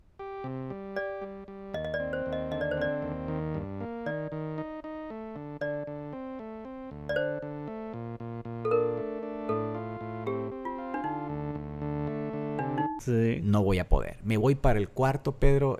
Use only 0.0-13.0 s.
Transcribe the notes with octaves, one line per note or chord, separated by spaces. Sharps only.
G4
C3
G3
G4 D5
G3
G3
D#2 D#5
D#5
D5
C4
C5
D#2
D#5
D3 D#5
D5
C5
C4 D5
D#2
D#3
G2
A#3
D#3 D5
D#3
D#4
D#4
A3
D3
D3 D5
D3
C4
A3
C4
D2
D5
D3 C5
D3
A3
A#2
A#2
A#2
A4
D4 A#4
A3
D4
A2 A4
F4
A2
C4 G4
C4
F4
F4
D4
D3 D#4
D2
D2
D3
A3
D3
C3 D4
D#4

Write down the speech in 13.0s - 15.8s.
Sí. No voy a poder. Me voy para el cuarto, Pedro.